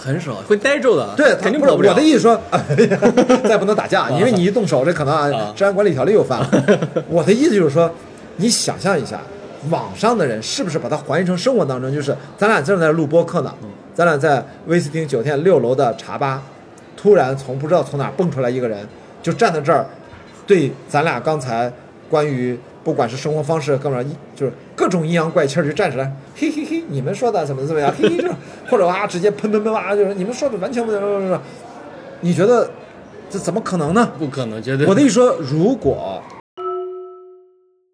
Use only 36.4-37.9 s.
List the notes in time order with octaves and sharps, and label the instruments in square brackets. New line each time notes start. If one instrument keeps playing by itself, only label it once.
[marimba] F#4 F5 E6